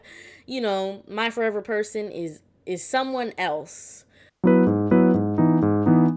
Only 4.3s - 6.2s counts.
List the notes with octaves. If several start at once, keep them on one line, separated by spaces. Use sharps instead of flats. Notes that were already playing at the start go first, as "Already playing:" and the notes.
F#3 B3 E4 B4
G#2
F#3 B3 E4 B4
G#2
E3 B3 D#4
G#2
E3 B3 D#4